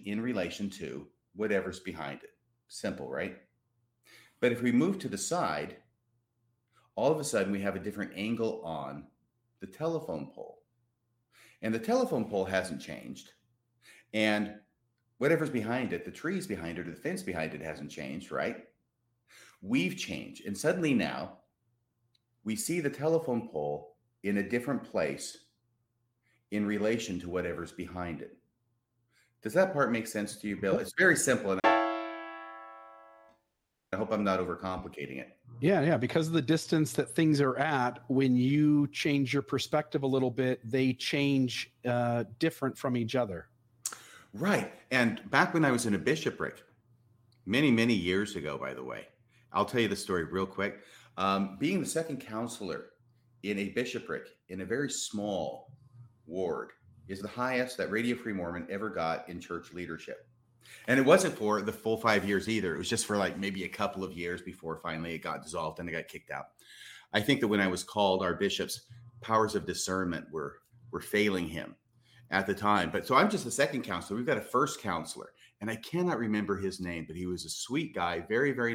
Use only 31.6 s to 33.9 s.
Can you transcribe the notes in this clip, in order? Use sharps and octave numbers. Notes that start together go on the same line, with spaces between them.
E4 C#5 F5 G5 A5